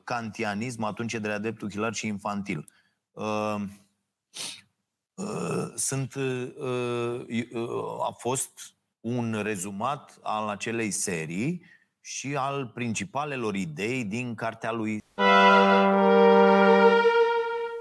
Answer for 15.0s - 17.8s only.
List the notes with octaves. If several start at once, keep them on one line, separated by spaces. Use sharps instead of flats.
G3 B4 E5 F5
A#4